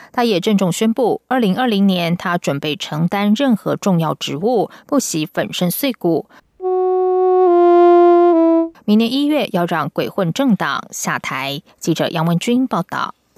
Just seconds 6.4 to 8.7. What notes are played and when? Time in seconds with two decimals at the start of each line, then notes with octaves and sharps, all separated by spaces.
6.62 F#4
7.47 F4
8.33 E4